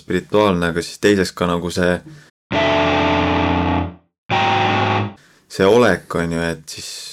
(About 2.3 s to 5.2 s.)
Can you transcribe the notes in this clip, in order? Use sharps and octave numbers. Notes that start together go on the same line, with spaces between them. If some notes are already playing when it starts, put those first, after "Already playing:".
F2 D4 A4 E5
G#2 F#3 G5 A#5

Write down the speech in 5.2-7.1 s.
see olek, on ju, et siis